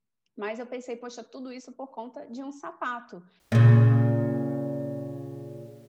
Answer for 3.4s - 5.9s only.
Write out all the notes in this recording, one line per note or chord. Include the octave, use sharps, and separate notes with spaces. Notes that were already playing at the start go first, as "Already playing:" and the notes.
A#2 C#3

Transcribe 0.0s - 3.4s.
Mas eu pensei, poxa, tudo isso por conta de um sapato,